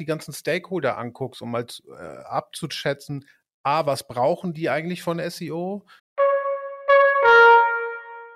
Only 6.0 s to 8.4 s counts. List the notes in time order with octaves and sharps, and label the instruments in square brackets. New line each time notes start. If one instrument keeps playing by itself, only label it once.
[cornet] C#5
C#5
A#4